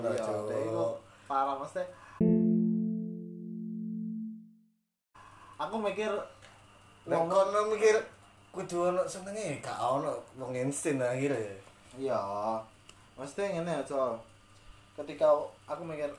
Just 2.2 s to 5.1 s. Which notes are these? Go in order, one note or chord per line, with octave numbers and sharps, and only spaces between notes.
F3 A3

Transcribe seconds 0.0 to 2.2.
ta Iya, iku parah mesti.